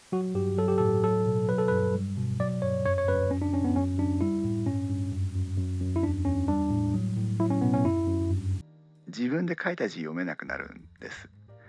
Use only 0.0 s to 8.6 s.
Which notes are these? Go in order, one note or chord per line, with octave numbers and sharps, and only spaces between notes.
F#3 F#4
G2 G4
F#3 A4
G4
A2 A4
F#3 A4
B2
F#3 B4
A4
B4
G2
G3
B2
F#3 D5
G2 C#5
F#2 C#5
C#5
F#2 B4
F#2 C#4
D4
F#2 C#4
B3
F#2 C#4
F#2 D4
G3 E4
A2
G2 C#4
G2
F#2
F#2
F#2
F#2
E4
E2 D4
E2 C#4
G3 D4
A2
F#3
A2
F#3 E4
C#4
B2 B3
C#4
F#2 E4
F#2
G2